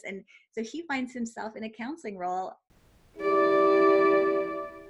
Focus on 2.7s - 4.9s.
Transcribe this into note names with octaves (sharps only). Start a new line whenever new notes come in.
E4 G4 D5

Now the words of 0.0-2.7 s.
And so he finds himself in a counseling role